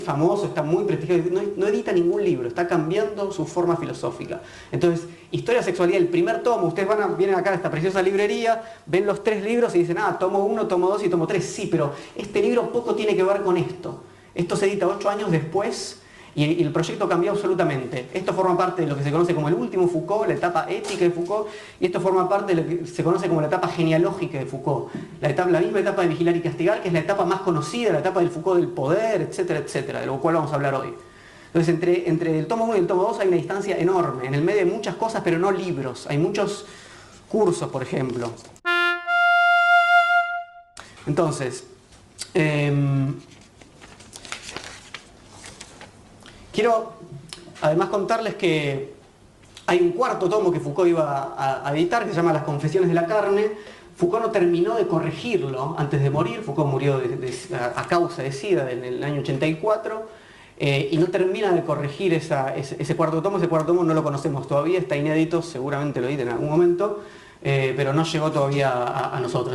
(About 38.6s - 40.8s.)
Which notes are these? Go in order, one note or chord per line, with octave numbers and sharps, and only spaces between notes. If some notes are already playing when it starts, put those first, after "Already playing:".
F4
F5